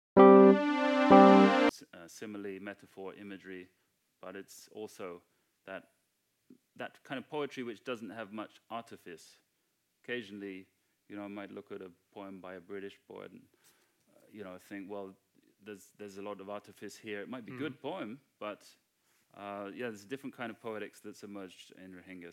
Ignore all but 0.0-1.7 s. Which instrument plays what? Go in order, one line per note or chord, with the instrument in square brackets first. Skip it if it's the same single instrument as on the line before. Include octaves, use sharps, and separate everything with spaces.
[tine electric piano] G3 C4 G4 [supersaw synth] D4
[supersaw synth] C4
[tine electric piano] G3 C4 G4 [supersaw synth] A#3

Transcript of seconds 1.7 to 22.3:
uh, simile, metaphor, imagery, but it's also that that kind of poetry which doesn't have much artifice. Occasionally, you know, I might look at a poem by a British poet and, uh, you know, think, well, there's there's a lot of artifice here. It might be a mm. good poem, but uh, yeah, there's a different kind of poetics that's emerged in Rohingya.